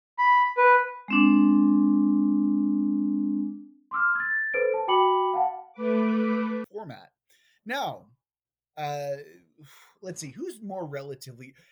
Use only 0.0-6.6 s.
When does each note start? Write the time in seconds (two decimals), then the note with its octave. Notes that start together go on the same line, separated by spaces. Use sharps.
0.19 B5
0.57 B4
1.08 G#3 C4 D4
3.91 C6 D6 E6 F6
4.15 G#6 A6
4.54 A4 B4 C5 D7
4.74 A5
4.88 F#4 G5 B5 D6 C#7 F#7
5.34 F5 F#5 A5
5.72 A3 B4 D6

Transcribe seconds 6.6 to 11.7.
format. Now, uh, let's see, who's more relatively.